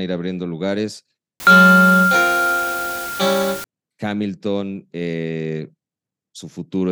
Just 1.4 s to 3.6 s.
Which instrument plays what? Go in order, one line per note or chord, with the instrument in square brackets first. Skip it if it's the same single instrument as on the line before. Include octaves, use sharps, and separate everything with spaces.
[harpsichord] F#3 G#3 [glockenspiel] F6
[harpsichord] C4 F4 A#4
G3 C#4 E4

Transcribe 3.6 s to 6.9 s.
Hamilton, eh, su futuro